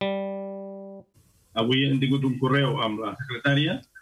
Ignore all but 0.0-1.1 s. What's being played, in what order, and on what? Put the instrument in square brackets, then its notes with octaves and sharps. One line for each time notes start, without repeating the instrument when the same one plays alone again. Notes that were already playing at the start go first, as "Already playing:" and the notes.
[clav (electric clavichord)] G3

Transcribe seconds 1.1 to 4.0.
Avui hem tingut un correu amb la secretària,